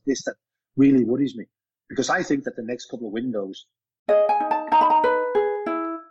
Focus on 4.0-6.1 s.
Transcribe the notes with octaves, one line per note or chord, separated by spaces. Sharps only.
G#4 D#5
G#5
D#4
A5
D#4 A#5
B5
A#5
B4
G#4
E4